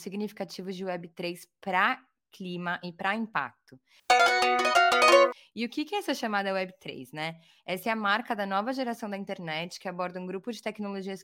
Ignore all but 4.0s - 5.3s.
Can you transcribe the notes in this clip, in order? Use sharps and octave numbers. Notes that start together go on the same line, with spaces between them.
B3 F#5
F5
F#4 F#5
B3
F#4
D#5
F#4 F5
B3 F5
D#5
F4 C#5